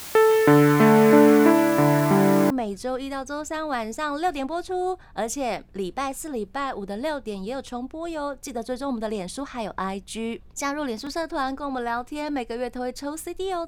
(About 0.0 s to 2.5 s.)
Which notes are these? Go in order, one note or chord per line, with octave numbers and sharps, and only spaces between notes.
A4
D3
A3
D4
E4
D3
G3